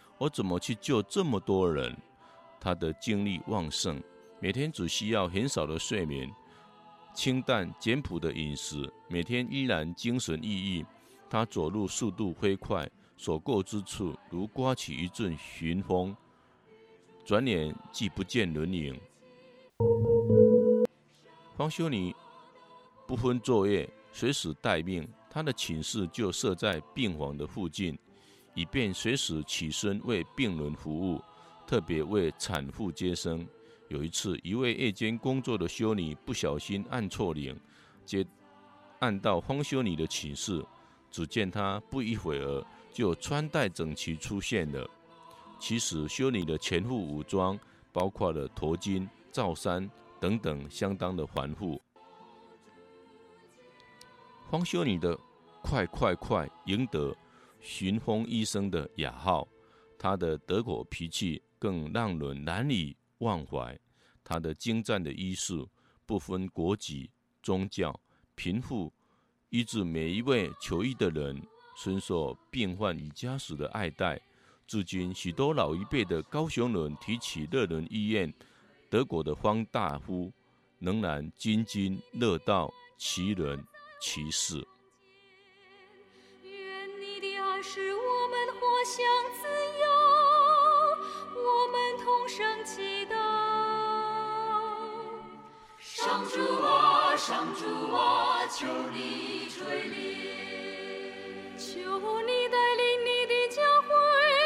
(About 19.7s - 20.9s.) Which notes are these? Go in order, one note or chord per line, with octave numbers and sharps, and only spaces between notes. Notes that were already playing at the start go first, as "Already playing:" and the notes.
A2 A#4
A2 A#4
A3 B4
A3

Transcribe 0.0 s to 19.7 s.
我怎么去救这么多人？他的精力旺盛，每天只需要很少的睡眠，清淡简朴的饮食，每天依然精神奕奕。他走路速度飞快，所过之处如刮起一阵旋风，转眼即不见人影。